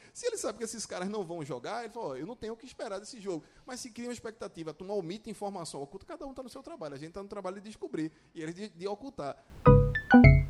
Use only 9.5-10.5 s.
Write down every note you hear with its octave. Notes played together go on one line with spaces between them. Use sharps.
G1 G#2 C#3 B4 D#6
A6
B3 G5 F#6
G#1 F2 C#3 E5 C7 C#7